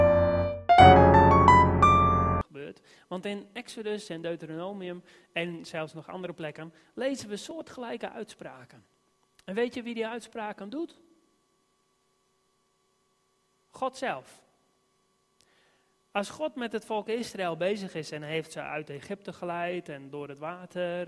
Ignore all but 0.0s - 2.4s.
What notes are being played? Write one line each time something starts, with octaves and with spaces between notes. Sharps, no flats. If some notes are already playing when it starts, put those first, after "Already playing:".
Already playing: F#1 F2 F3 D5
F5
F1 F2 C#3 F#3 F#5
G#5
A5
C#6
B5
D6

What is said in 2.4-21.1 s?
gebeurt. Want in Exodus en Deuteronomium en zelfs nog andere plekken lezen we soortgelijke uitspraken. En weet je wie die uitspraken doet? God zelf. Als God met het volk Israël bezig is en heeft ze uit Egypte geleid en door het water